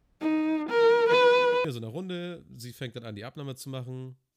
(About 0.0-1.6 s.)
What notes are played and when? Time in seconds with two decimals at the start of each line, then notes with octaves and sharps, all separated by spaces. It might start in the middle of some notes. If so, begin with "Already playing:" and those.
0.21 D#4
0.70 A#4
1.09 B4